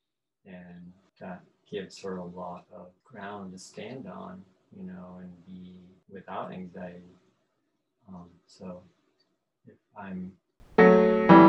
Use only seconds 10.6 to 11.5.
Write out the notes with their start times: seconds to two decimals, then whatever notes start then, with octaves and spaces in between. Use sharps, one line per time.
10.78 F#3 A3
11.29 E3 G3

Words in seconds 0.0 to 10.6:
and that gives her a lot of ground to stand on, you know, and be without anxiety. Um, so if I'm